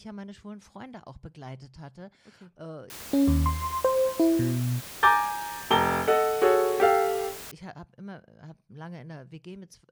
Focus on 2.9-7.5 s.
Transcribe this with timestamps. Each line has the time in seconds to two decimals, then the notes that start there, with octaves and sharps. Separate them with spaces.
3.13 C#4
3.28 D#2
3.46 C6
3.84 C5
4.20 E4
4.39 B2
5.03 G#5 A#5 D6 G6 A6
5.71 F1 A5 A#5 G7
6.08 A4 D#5 F#5
6.42 F#4 G#4 A4 C#5
6.80 G4 A4 F5